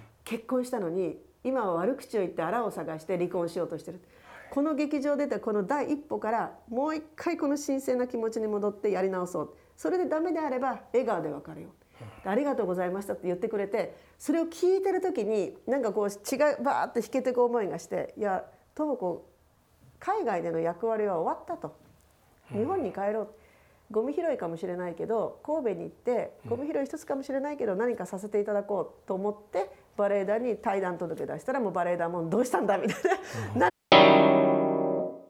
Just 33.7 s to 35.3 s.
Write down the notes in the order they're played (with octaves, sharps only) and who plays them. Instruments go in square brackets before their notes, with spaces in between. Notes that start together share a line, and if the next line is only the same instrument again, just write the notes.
[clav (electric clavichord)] D#3 F#3 G3 C#4 D#4 E4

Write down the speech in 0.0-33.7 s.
結婚したのに今は悪口を言ってあらを探して離婚しようとしてる。この劇場出たこの第一歩からもう一回この神聖な気持ちに戻ってやり直そう。それでダメであれば笑顔で別れよう。ありがとうございましたって言ってくれてそれを聞いてる時になんかこう血がバーッと引けてく思いがしていや智子海外での役割は終わったと。日本に帰ろう。ゴミ拾いかもしれないけど神戸に行ってゴミ拾い一つかもしれないけど何かさせていただこうと思ってバレエ団に対談届出したらもうバレエ団もどうしたんだみたいな。